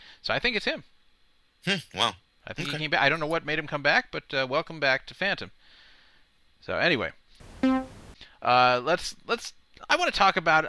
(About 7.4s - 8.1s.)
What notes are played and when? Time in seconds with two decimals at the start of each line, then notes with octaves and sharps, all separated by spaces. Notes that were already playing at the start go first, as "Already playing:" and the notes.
7.63 C4